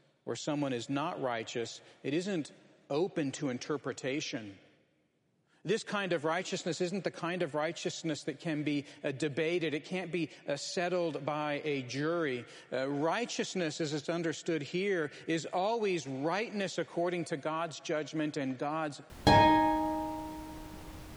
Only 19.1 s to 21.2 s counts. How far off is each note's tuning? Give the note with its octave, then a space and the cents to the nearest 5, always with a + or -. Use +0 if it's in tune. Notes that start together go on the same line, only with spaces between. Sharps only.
D#4 +0 G#5 -5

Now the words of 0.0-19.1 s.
or someone is not righteous, it isn't open to interpretation. This kind of righteousness isn't the kind of righteousness that can be uh, debated. It can't be uh, settled by a jury. Uh, righteousness, as it's understood here, is always rightness according to God's judgment and God's